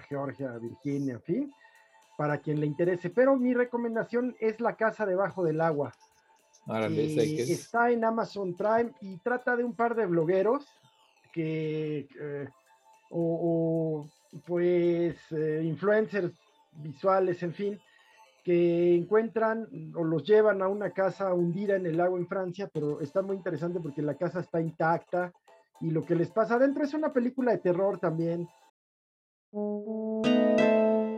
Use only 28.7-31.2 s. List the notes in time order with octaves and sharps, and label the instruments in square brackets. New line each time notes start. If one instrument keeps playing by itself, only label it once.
[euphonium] G#3
A3
[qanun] B3 D#4 A#5
A4 C5 E5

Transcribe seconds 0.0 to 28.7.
Georgia, Virginia, en fin para quien le interese. Pero mi recomendación es La Casa Debajo del Agua. Está en Amazon Prime y trata de un par de blogueros que, eh, o, pues, eh, influencers visuales, en fin, que encuentran o los llevan a una casa hundida en el lago en Francia, pero está muy interesante porque la casa está intacta y lo que les pasa adentro es una película de terror también